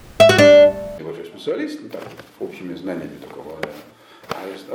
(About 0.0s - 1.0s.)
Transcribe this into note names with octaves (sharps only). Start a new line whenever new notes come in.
E5
F#4
D4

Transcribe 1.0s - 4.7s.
небольшой специалист, ну, так, общими знаниями только обладаю. А